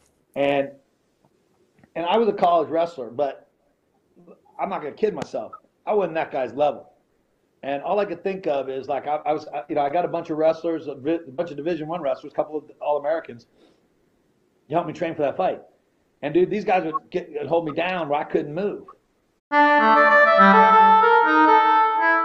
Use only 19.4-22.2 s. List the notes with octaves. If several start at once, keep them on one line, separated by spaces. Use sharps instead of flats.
D4
A3
D5
D5
E5
G3
A4
A4
A#4
D#4
A4
E4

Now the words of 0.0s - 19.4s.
and and I was a college wrestler, but I'm not gonna kid myself. I wasn't that guy's level. And all I could think of is like I, I was, I- you know, I got a bunch of wrestlers, a a bunch of Division One wrestlers, a couple of All Americans, you helped me train for that fight. And dude, these guys would get would hold me down where I couldn't move.